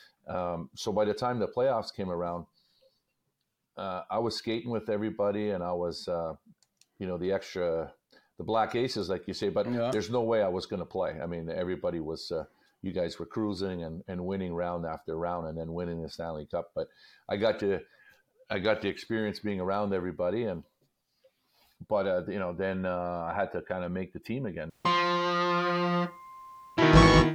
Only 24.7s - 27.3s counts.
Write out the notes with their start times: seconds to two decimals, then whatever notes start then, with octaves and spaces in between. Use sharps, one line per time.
24.85 F3 C6
26.78 B2 D#3 B3 E4
26.93 G#1 E3 C#6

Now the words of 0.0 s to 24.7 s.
Um, so by the time the playoffs came around, uh, I was skating with everybody, and I was, uh, you know, the extra, the black aces, like you say. But Yeah. there's no way I was going to play. I mean, everybody was. Uh, you guys were cruising and, and winning round after round, and then winning the Stanley Cup. But I got to I got the experience being around everybody, and but uh, you know, then uh, I had to kind of make the team again.